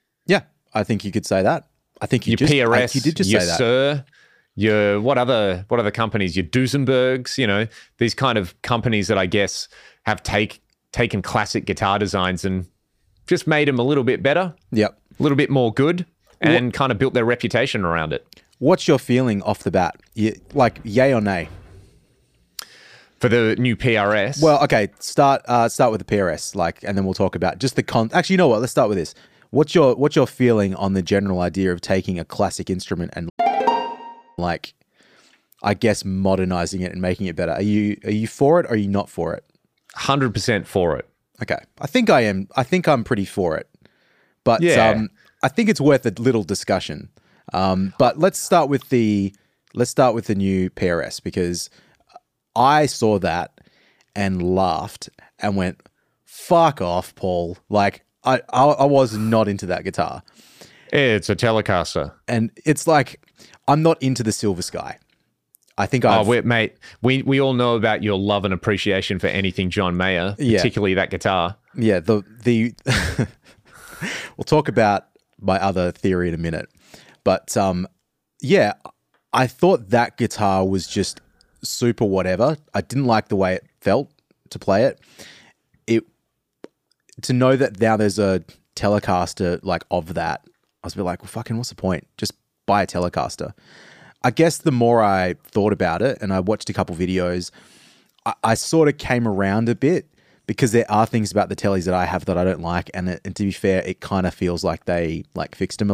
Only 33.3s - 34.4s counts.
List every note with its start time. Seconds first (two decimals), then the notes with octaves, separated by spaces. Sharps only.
33.39 F5
33.46 G5
33.53 E5
33.60 C5
33.67 A#5